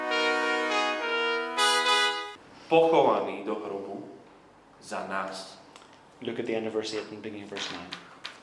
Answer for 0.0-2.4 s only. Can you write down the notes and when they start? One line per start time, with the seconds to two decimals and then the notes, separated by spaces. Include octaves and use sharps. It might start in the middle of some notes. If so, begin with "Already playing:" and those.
Already playing: B3 D#4 F#4
0.09 A#4
0.39 A#4
0.68 G#4
0.97 B3 E4 A#4
1.56 G#4 B4
1.85 G#4 B4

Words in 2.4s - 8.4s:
pochovaný do hrobu za nás. Look at the end of verse 8 and beginning of verse 9.